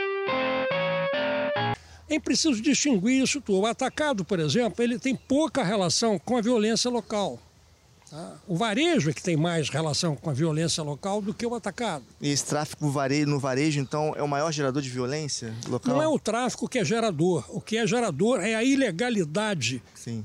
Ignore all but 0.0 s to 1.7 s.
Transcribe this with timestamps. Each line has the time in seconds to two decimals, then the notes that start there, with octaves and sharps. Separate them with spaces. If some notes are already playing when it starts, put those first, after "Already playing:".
Already playing: G4
0.28 A3 C4 C5
0.71 E3 C#5
1.13 A3 C4 D5
1.56 A#2 G#4